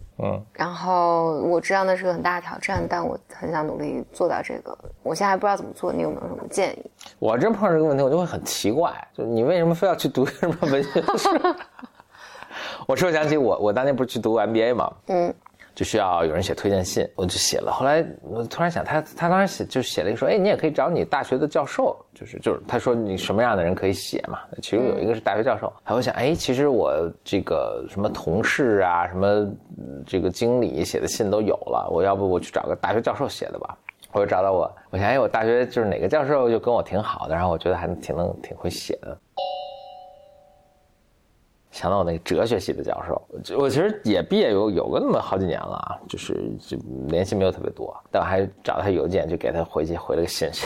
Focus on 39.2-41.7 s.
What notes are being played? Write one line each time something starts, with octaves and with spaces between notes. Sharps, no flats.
C#5 D5 F#5 G5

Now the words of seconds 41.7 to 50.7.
想到我那个哲学系的教授，我其实也毕业有有个那么好几年了啊，就是就联系没有特别多，但我还找他邮件，就给他回去回了个信，